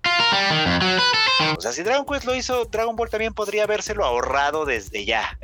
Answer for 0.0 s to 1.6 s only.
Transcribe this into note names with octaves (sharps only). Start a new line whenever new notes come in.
F4
A#4
G3
D#3
F2
F#3
B4
A4
C5
D#3